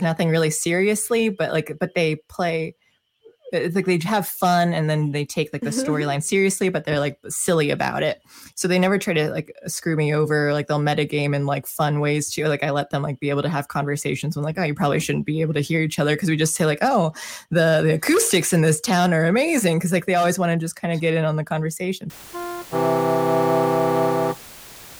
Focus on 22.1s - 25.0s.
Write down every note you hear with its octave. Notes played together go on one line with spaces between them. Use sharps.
F4
C3 E3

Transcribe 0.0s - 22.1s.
nothing really seriously but like but they play it's like they have fun and then they take like the storyline seriously, but they're like silly about it. So they never try to like screw me over. Like they'll metagame in like fun ways too. Like I let them like be able to have conversations when like, oh, you probably shouldn't be able to hear each other because we just say like, oh, the the acoustics in this town are amazing because like they always want to just kind of get in on the conversation.